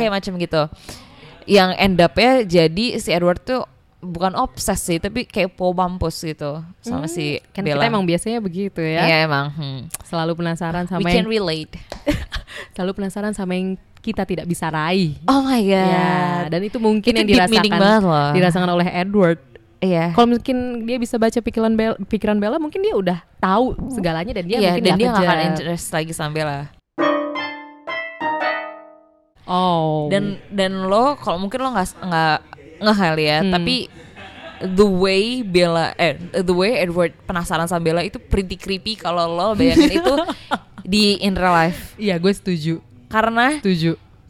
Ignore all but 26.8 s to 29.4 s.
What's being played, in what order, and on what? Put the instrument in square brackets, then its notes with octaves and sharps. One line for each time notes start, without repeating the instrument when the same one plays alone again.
[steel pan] D4 E4 C5 D5 D#5 C#6
A5 C6
E5 C6
D#4 A#5
D#5 E5 F#5 A5